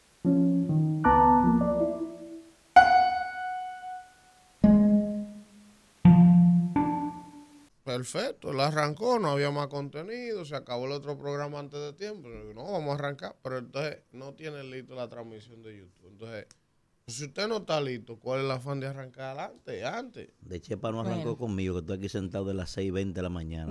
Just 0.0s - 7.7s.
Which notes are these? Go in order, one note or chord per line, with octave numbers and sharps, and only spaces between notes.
F3 C#4
D#3
C#2 B3 A5 A#5 D6 F#6
F3 A#3
D5
E4
F#5
G#3
F3
D4